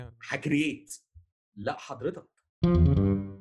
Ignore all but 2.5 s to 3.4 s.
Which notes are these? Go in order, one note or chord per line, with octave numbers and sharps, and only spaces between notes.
F3
E2
C#3
G2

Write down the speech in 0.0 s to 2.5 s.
ه create لا حضرتك